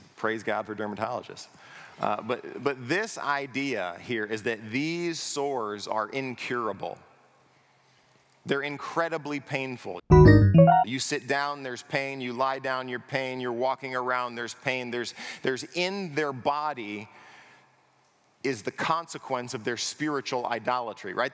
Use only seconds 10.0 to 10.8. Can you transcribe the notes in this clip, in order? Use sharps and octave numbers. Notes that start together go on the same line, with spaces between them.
G1 D2 D#3 F#4 B5
A1 G#2 D4 D#4 A#4 A#6
G2
E3 C#5
F5 F#5 A#5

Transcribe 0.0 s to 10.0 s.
Praise God for dermatologists. Uh, but, but this idea here is that these sores are incurable. They're incredibly painful.